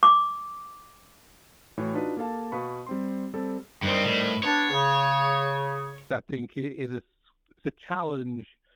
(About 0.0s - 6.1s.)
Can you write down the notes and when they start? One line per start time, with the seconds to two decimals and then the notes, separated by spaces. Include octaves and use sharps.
0.03 D6
1.78 A2 E3 F#4 C#5
1.94 D4 D#4 F4 F#4 B4
2.17 A#3 G4 A4 F5 A5
2.52 B2 B4 F5 B5 C#6
2.87 G3 C4 C6
3.34 G3 C4 A4
3.82 G2 C3 D#3 G3 C4
4.04 A2
4.43 B3 D4 C#5
4.70 C#3